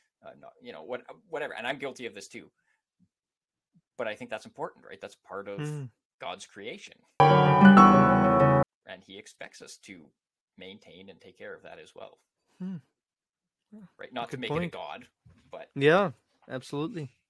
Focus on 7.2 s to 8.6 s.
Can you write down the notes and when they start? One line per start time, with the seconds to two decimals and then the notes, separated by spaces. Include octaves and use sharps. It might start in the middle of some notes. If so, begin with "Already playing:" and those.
Already playing: D3 G4 A#4 C#5 G5 B5
7.29 F#2
7.45 C#3
7.61 G3 F#6
7.77 E2 C#6 E6
7.92 C#3
8.09 C#3
8.24 C#3
8.40 C#3